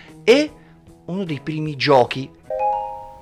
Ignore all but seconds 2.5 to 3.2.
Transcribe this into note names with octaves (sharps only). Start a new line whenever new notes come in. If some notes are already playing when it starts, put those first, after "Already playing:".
Already playing: C5 D#5 G5
G#5
A#5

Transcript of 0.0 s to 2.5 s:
e uno dei primi giochi